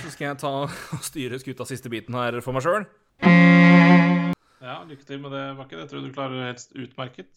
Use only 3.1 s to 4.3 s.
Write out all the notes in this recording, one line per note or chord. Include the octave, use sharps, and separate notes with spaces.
F3 C#4